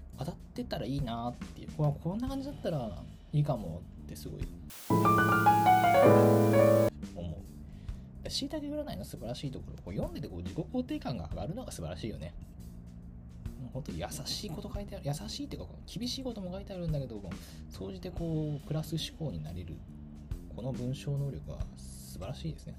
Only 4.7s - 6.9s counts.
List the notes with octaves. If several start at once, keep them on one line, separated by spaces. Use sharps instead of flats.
A2 F3 G#3 B5
D6
F#6
D6
F6
G#5
F#5
F5
C#5
A2 G#3 B3 D5
C#5
D5